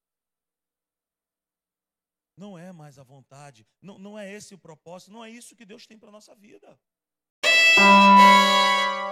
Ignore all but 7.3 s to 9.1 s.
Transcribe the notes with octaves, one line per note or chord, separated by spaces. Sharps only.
E5
G3
C#5 B5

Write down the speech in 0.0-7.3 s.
Não é mais a vontade, não, não é esse o propósito, não é isso que Deus tem para a nossa vida.